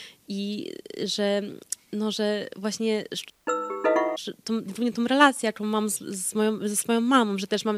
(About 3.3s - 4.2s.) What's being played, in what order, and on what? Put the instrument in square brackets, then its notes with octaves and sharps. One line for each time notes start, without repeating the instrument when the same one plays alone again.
[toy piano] D#4 B4 E6
G4
D#4 E4 A4 B4 D#5 F5
D#4 F4 E5 F#5 C#6